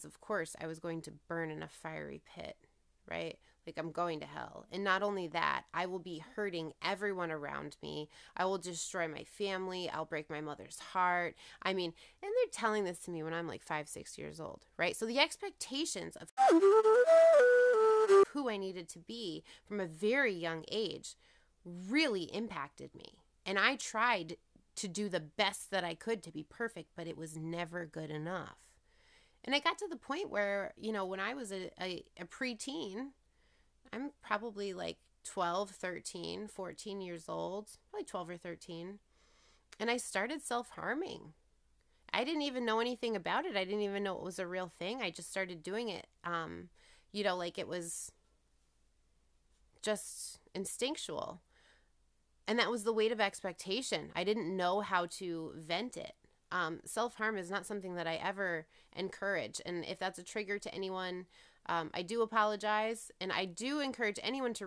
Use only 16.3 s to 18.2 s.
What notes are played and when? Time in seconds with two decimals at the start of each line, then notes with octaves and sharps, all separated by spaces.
16.38 G5
16.50 E4
16.61 G4
16.72 A4
16.84 A4
16.95 B4
17.06 E5
17.34 D5
17.40 B4
17.74 A4
18.08 G4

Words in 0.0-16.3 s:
of course, I was going to burn in a fiery pit, right? Like I'm going to hell. And not only that, I will be hurting everyone around me. I will destroy my family. I'll break my mother's heart. I mean, and they're telling this to me when I'm like five, six years old, right? So the expectations of